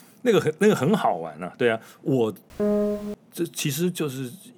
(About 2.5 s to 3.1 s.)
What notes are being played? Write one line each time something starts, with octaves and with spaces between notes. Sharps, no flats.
G#3